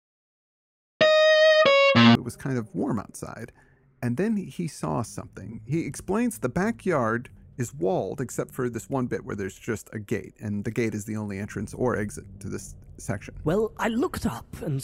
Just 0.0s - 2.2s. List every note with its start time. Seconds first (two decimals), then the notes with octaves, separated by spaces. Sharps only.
1.01 D#5
1.66 C#5
1.96 A#2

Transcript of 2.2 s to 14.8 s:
it was kind of warm outside. And then he saw something. He explains the backyard is walled except for this one bit where there's just a gate, and the gate is the only entrance or exit to this section. Well, I looked up and